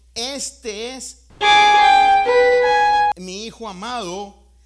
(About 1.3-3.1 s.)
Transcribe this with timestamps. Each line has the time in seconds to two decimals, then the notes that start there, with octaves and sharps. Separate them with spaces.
1.42 G#4 D6
1.80 G5
2.26 B4
2.63 G#5